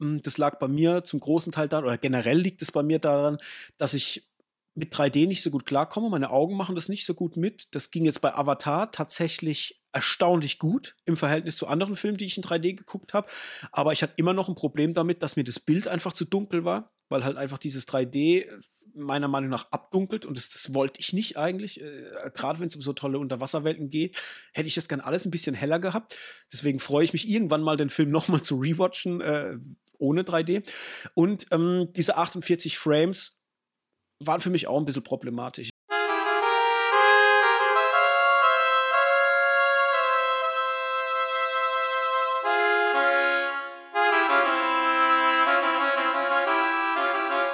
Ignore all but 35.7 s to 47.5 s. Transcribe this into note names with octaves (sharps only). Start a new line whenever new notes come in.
F4 G#4
E4 G4
F4 G#4
G4 A#4
G#4 C5
G4 A#4
G#4 C5
C5 E5
C#5 F5
C5 E5
C#5 F5
C5 E5
C5 E5
F4 G#4
C#4 F4
F4 G#4
E4 G4
C#4 F4
C4 E4
C#4 F4
C4 E4
C4
C#4
C4 E4
C#4 F4
C#4 F4
E4 G4
C#4 F4
E4 G4
C#4 F4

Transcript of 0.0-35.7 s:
Mm, das lag bei mir zum großen Teil daran, oder generell liegt es bei mir daran, dass ich mit 3D nicht so gut klarkomme. Meine Augen machen das nicht so gut mit. Das ging jetzt bei Avatar tatsächlich erstaunlich gut im Verhältnis zu anderen Filmen, die ich in 3D geguckt habe. Aber ich hatte immer noch ein Problem damit, dass mir das Bild einfach zu dunkel war, weil halt einfach dieses 3D meiner Meinung nach abdunkelt und das, das wollte ich nicht eigentlich. Äh, Gerade wenn es um so tolle Unterwasserwelten geht, hätte ich das gern alles ein bisschen heller gehabt. Deswegen freue ich mich irgendwann mal, den Film nochmal zu rewatchen äh, ohne 3D. Und ähm, diese 48 Frames waren für mich auch ein bisschen problematisch.